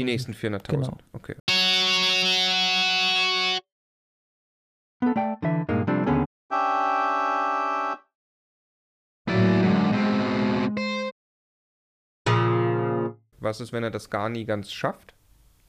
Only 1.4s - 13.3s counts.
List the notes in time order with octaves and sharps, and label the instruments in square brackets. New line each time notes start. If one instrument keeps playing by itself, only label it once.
[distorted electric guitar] F#4 C#5
[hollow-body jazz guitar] B3 A4
A3 D5 G5
D3 E3 E5
G2 A#2 G#3 A#3 D#4
C3 F3 G3 A3 C4 D4
D#2 D3 B3 C#4 G#4 A4
[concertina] C#4 D4 G4 E5 G5
[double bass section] A2 F#3 A#3 [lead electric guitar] E4 D5
[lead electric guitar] F#2 D3 [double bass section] G#3
[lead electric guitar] B2 C4
C5
[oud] A#2 C#3 F3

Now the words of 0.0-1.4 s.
Die nächsten 400.000. Genau. Okay.